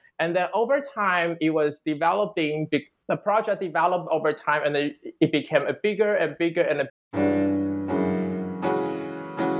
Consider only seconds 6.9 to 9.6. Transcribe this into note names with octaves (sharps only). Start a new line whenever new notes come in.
G2 C#3 E3 G#3 C#4 F#4
F#2 C#3 E3 G#3 C#4 F#4
C#3 E3 G#3 C#4 F#4
C#3 E3 G#3 C#4 F#4